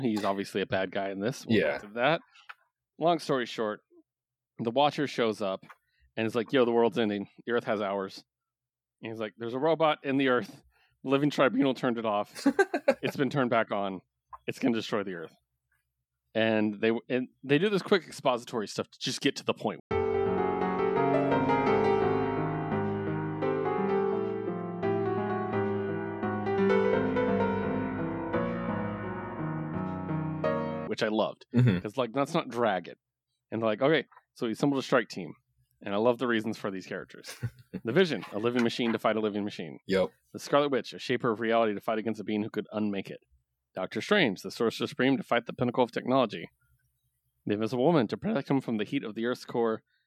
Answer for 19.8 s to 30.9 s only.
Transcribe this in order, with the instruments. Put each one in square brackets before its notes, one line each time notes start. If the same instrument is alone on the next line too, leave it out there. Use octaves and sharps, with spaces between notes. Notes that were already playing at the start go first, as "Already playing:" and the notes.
[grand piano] F#1 G4 A4
G4
F#2
F#4 G#4
F#3 F#4 G#4
G4 A4
C#3 G#4 A#4
D5 E5
G#1 A#4 C5
G#4 A#4
G#2 G4 A4
G4
G#1 F#4
D#3
G#2 G4
D#3
C4 G4 A4
F#4 G#4
G3
G4 A4
A2
F3
A2 G4
F#4
G#3
F#4
G#2 G4
E3
G#2 F#4
G4
G3
A4 B4
B4
G#1 A#4 C5
A4 B4
G2
A#4 C5
G#1
E3
A#1 B4 C#5
G#2
F#3
D#3
F#2
D#3
A#3 C#5 D#5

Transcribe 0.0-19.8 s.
He's obviously a bad guy in this. We'll Yeah. that. Long story short, the Watcher shows up, and it's like, "Yo, the world's ending. The Earth has hours." And he's like, "There's a robot in the Earth. The living tribunal turned it off. it's been turned back on. It's going to destroy the Earth." And they and they do this quick expository stuff to just get to the point,